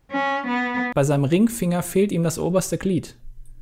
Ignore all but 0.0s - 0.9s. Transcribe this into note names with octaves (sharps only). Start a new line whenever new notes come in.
C#4
B3